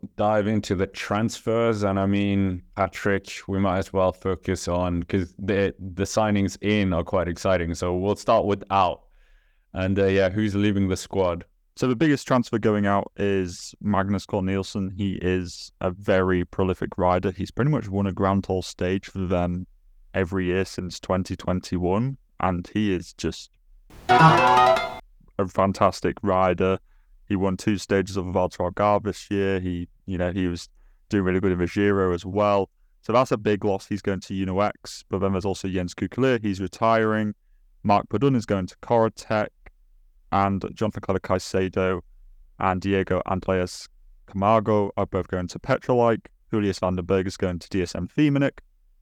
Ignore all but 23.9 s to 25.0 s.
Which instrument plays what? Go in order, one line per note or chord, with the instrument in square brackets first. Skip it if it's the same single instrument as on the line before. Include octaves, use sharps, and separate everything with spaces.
[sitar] A#2 [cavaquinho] F#4
[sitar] D#3 [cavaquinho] A4
[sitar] A2
[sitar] B2 [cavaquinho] C5
[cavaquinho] C#5
D#5
E5
F5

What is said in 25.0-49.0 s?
a fantastic rider. He won two stages of the Vuelta Algarve this year. He, you know, he was doing really good in the Giro as well. So that's a big loss. He's going to Uno X. But then there's also Jens Keukeleire. He's retiring. Mark Padun is going to Corratec. And Jonathan Klever Caicedo and Diego Andreas Camargo are both going to Petrolike. Julius van den Berg is going to DSM Firmenich.